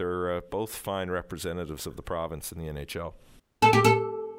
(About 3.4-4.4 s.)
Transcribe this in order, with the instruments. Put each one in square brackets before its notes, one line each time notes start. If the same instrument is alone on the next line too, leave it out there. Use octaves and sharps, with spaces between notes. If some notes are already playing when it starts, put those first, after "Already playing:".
[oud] A4
G4
A4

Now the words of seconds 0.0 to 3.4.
they're uh, both fine representatives of the province in the NHL.